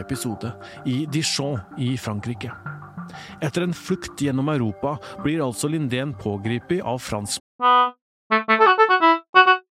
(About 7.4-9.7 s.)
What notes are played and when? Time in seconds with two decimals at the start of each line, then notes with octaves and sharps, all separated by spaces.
7.62 B3
8.31 A3
8.49 A3
8.60 A4
8.66 F#4
8.78 A4
8.89 F#4
9.01 E4
9.35 F#4
9.47 F#4